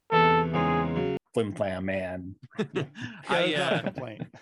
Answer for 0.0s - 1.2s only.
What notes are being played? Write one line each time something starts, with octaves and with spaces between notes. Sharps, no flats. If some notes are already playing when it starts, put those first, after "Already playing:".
E2 C3 E3 A3 A4
E2 C#3 G#3 C4 D#4 G#4
C#3 F#3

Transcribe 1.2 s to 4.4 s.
flim flam man. I that's not a uh.